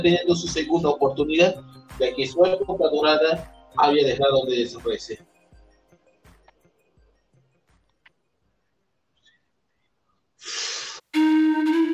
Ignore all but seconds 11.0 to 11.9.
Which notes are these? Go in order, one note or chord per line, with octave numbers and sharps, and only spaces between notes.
D#4
D#4
E4